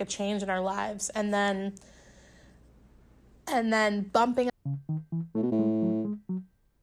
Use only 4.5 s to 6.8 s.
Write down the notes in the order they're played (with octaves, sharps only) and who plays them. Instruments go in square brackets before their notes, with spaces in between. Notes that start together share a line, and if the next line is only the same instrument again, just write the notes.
[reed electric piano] C#3
D#3
E3
[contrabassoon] A2 [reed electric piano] A3
[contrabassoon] B2
A2
[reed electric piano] G#3
F#3
G#3
F#3